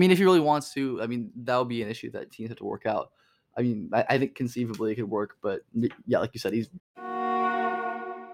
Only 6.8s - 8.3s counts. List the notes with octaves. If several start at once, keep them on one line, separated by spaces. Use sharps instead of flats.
A#3 F#4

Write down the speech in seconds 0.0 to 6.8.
mean, if he really wants to, I mean, that would be an issue that teams have to work out. I mean, I, I think conceivably it could work, but yeah, like you said, he's